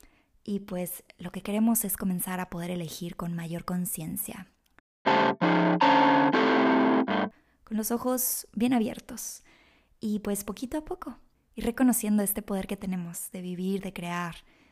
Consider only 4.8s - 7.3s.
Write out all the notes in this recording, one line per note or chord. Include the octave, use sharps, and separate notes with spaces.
G2 C#3 A3 G4 C5 A5
F3 D#4 G#4
D3 C#4 C5 A5 A#5
A3 C4 E4 G4 A4
G2 A3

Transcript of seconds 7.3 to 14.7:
con los ojos bien abiertos y pues poquito a poco, y reconociendo este poder que tenemos de vivir, de crear,